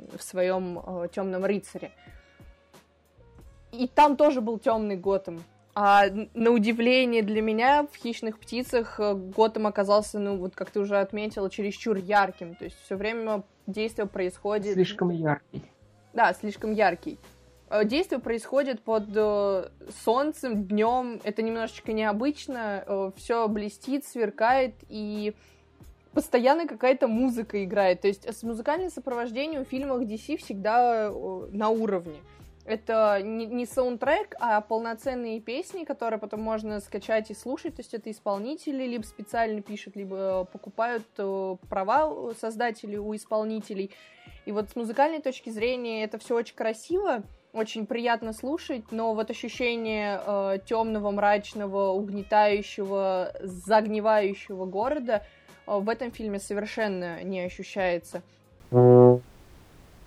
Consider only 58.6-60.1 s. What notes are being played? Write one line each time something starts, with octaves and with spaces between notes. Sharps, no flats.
B2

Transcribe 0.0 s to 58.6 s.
в своем э, Темном рыцаре. И там тоже был темный Готэм. А на удивление для меня в «Хищных птицах» Готэм оказался, ну, вот как ты уже отметила, чересчур ярким. То есть все время действие происходит... Слишком яркий. Да, слишком яркий. Э, действие происходит под э, солнцем, днем. Это немножечко необычно. Э, все блестит, сверкает и постоянно какая-то музыка играет. То есть музыкальное сопровождение в фильмах DC всегда на уровне. Это не саундтрек, а полноценные песни, которые потом можно скачать и слушать. То есть это исполнители либо специально пишут, либо покупают права создателей у исполнителей. И вот с музыкальной точки зрения это все очень красиво. Очень приятно слушать, но вот ощущение э, темного, мрачного, угнетающего, загнивающего города э, в этом фильме совершенно не ощущается.